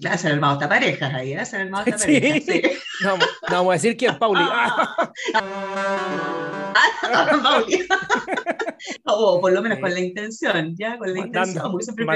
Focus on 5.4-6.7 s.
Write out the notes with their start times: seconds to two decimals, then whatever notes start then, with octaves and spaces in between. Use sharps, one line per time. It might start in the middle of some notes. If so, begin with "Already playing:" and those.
Already playing: G3
5.75 G3
5.96 F#3
6.10 D3
6.17 E3
6.37 D3
6.52 G3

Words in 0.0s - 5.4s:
Claro, se han armado hasta parejas ahí, ¿eh? Se han armado hasta Sí. parejas. Sí. No, no vamos a decir quién, Pauli. Ah,